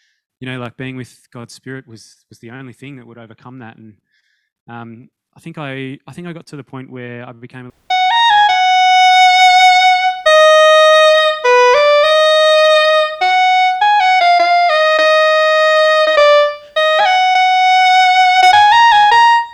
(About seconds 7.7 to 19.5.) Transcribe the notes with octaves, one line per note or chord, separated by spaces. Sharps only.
F#5
A#5
G#5
F#5
D#5
B4
D5
D#5
F#5
G#5
F#5
F5
F5
D#5
D#5
D#5
D5
D#5
G#5
F#5
F#5
F#5
G#5
A#5
G#5
A#5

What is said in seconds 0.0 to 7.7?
you know, like being with God's Spirit was was the only thing that would overcome that. And um, I think I I think I got to the point where I became a